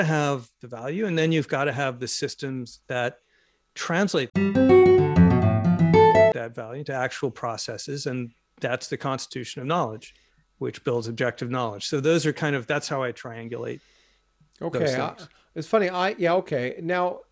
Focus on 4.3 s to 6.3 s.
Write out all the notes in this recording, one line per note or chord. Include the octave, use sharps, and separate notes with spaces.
G3
C4
F#4
F#4
D3
F2
B2
A2
F3
E3
A4
E5